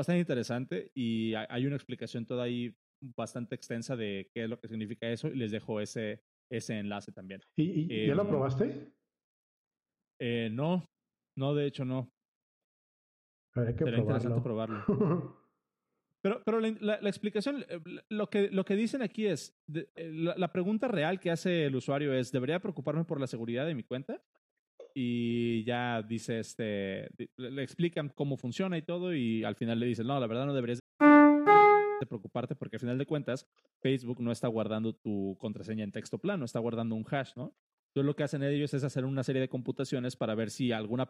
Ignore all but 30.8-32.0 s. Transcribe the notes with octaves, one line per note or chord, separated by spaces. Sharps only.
D4
G#4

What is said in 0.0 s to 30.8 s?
bastante interesante y hay una explicación toda ahí bastante extensa de qué es lo que significa eso y les dejo ese, ese enlace también. ¿Y, ya lo em, probaste? Eh, no, no, de hecho no. Que probarlo. interesante probarlo. pero pero la, explicación, eh, lo que, lo que dicen aquí es, eh, la, pregunta real que hace el usuario es, ¿debería preocuparme por la seguridad de mi cuenta? Y ya dice, este, le explican cómo funciona y todo y al final le dicen, no, la verdad no deberías